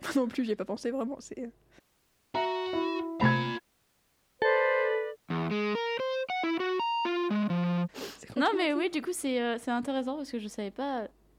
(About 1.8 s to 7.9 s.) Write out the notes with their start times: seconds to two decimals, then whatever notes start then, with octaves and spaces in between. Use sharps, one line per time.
2.35 F#4 E5 A#5
2.73 E4
3.21 C3 A3 C4 F4 A#5 B5 G#6
4.42 A4 B4 C5 D5
5.30 E2
5.51 G#3
5.75 A#4
6.00 C5
6.30 F#5
6.43 E4
6.60 F#4
6.79 A#5
7.05 F4
7.30 G#3
7.50 F3